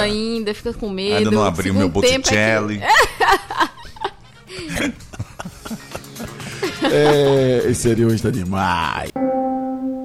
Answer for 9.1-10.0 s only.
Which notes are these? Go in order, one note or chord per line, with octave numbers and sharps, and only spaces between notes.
C4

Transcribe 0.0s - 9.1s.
ainda, fica com medo. Ainda não abriu meu tempo é Botticelli. É, esse seria hoje tá demais.